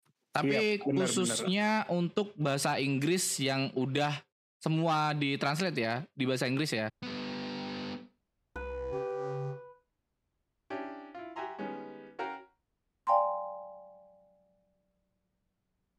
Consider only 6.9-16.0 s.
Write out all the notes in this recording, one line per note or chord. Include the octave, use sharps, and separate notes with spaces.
G3 B3
C2 B4
C#3 G4
C#4 D4 E4 G4
E4 F4
F#4 G4 E5 G#5 A#5 C6
D#3 G3 G#3 B3 C#4
C#4 F#4 A#4 F5 G5 A#5
D5 F5 G5 G#5 A#5 C6